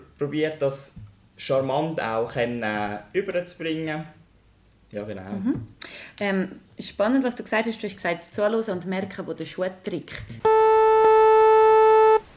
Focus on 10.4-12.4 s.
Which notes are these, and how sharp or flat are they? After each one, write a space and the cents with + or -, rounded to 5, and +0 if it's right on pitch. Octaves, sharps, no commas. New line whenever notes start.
A4 -5
A4 -10